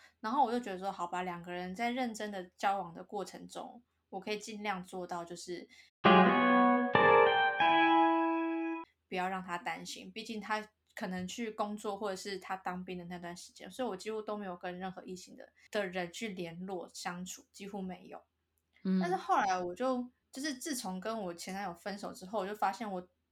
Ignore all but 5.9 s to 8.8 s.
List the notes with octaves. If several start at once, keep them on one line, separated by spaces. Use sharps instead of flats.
F#3 G#3 F4 G4 G#4
B3 C#5
G#4 A#4 C5 D5 A5
G5
E4 G#5